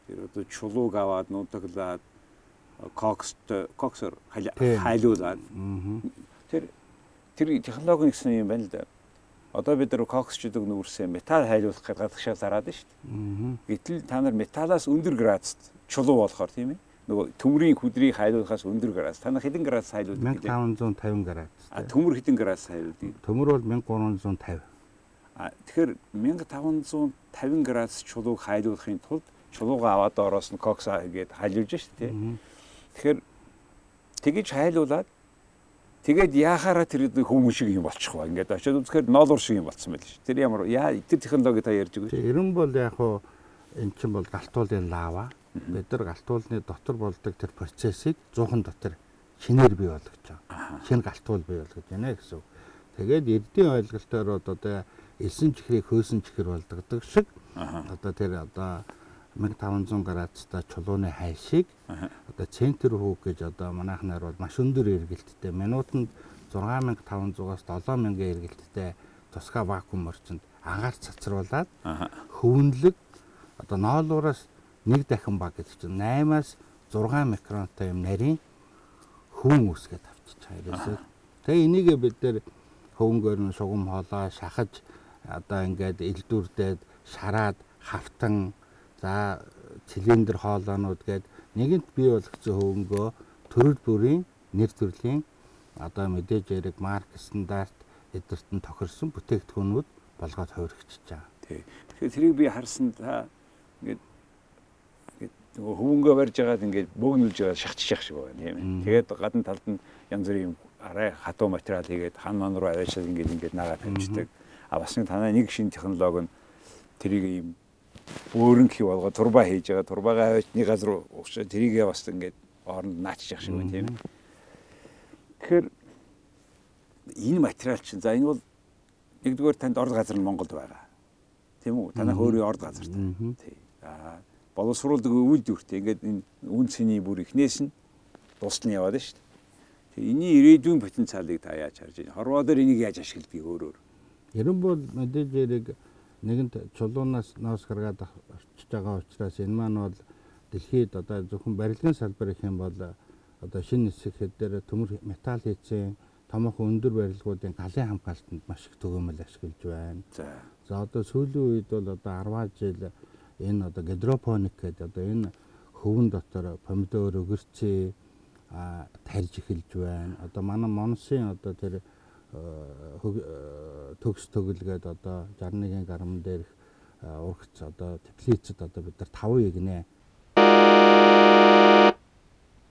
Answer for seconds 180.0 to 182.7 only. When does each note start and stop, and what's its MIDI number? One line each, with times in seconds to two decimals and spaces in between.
180.37 181.89 56
180.37 181.89 63
180.37 181.89 65
180.37 181.89 66
180.37 181.89 70
180.37 181.89 74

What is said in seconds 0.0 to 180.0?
Тэр одоо чулууг аваад нутаглаад кокст коксор хайлуулаад тэр тэр технологи гэсэн юм байна л да Одоо бид нар коксчдаг нүүрсээ металл хайлуулах гэж гадагшаа зараад шүү дээ. Гэтэл та нар металлаас өндөр градуст чулуу болохоор тийм ээ. Нөгөө төмрийн хүдрийг хайлуулахаас өндөр градус. Та нар хэдэн градус хайлуулдаг гэдэг? 1550 градус. А төмөр хэдэн градус хайлуулдаг? Төмөр бол 1350. Тэгэхээр 1550 градус чулууг хайлуулахын тулд чулуугаа аваад ороос нь кокс гээд хайлуулж шүү дээ. Тэгэхээр тэгэж хайлуулад Тэгээд яахаараа тэр хүмүүс шиг юм болчих вэ? Ингээд очиод үзэхээр ноолуур шиг юм болцсон байл ш. Тэр ямар яа тэр технологи та ярьж байгаа. Ерөн бол яг хуу эн чинь бол галтуулын лава. Бид нар галтуулны дотор болдог тэр процессыг 100хан дотор шинээр бий болгож байгаа. Шинэ галтуул бий болгож байна гэсэн. Тэгээд эрдийн ойлголтоор одоо элсэн чихрийг хөөсөн чихэр болдогдог шиг. Одоо тэр одоо 1500 градустай чулууны хайшийг одоо центр хүүг гэж одоо манайхнаар бол маш өндөр эргэлттэй. Минутанд 6500-аас 7000 эргэлттэй тусгай вакуум орчинд агаар цацруулаад хөвөнлөг одоо ноолуураас нэг дахин баг гэдэг чинь 8-аас 6 микронтой юм нарийн хүн үсгээд авчиж байгаа юм. Тэгээ энийгээ бид нэр хөвөнгөөр нь сугам хоолоо шахаж одоо ингээд элдүрдээд шараад хавтан За цилиндр хоолоонууд гээд нэгэнт бий болгоцсон хөвөнгөө төрөл бүрийн нэр төрлийн одоо мэдээж яриг марк стандарт эдгэрт нь тохирсон бүтээгдэхүүнүүд болгоод хувирчихж байгаа. Тэгэхээр тэрийг би харсан та ингээд нөгөө хөвөнгөө барьж байгаад ингээд бөөгнүүлж байгаа шахчих шах шиг байна тийм ээ. Тэгээд гадна талд нь янз бүрийн арай хатуу материал хийгээд хан ман руу аваачаад ингээд ингээд нагаад тавьчихдаг. А бас нэг танай нэг шин технологи нь тэрийг ийм бөөрөн гэх болгоо турбаа хийж байгаа. Турбаагаа нэг газар уушаа тэрийгээ бас ингээд оронд наачж явах шиг байна тийм. Тэгэхээр энэ материал чинь за энэ бол нэгдүгээр танд орд газар нь Монголд байгаа. Тийм үү? Танай хөөрийн орд газар та. Тий. Аа боловсруулдаг үйлдвэртэй ингээд энэ үн цэний бүр ихнээс нь дуустал нь яваад шүү дээ. Тэгээ энэний ирээдүйн потенциалыг та яаж харж байна? Хорвоо дээр энийг яаж ашигладгийг өөрөөр. Ерөн бол мэдээж яриг нэгэнт чулуунаас ноос гаргаад орчиж байгаа учраас энэ маань бол дэлхийд одоо зөвхөн барилгын салбар их юм бол одоо шинэ хэсэг дээр төмөр металл хийцэн томоохон өндөр барилгуудын галын хамгаалтанд маш их төгөөмөл ашиглаж байна. За. За одоо сүүлийн үед бол одоо 10 жил энэ одоо гидропоник гэдэг одоо энэ хөвөн дотор помидор, өгөрцөө а тарж эхэлж байна. Одоо манай Монсын одоо тэр төгс төглгээд одоо 61-ийн гарам дээрх урагц одоо теплицэд одоо бид нар 5 игнэ